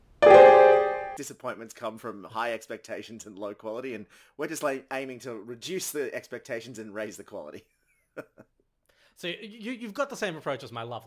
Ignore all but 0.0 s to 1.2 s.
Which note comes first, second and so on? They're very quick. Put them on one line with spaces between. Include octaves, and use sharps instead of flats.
D5 G#4 G4 C5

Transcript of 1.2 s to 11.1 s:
disappointments come from high expectations and low quality, and we're just like aiming to reduce the expectations and raise the quality. so you you've got the same approach as my love